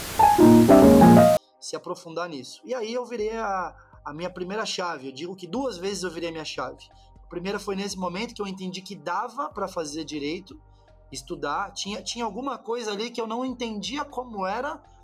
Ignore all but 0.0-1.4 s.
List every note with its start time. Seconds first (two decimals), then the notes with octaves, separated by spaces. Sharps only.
0.19 G#5 A5
0.38 A#2 D#4 F4
0.68 G3 C4 D4 D5 E5
0.82 D#2 G#3 C#4
1.01 A#2 F3 G#3 G#5
1.17 D#5 F5